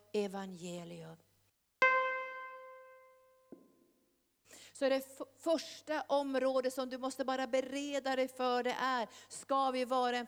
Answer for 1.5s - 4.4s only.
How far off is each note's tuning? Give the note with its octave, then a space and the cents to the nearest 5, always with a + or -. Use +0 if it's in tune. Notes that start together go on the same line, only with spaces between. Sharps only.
C5 -15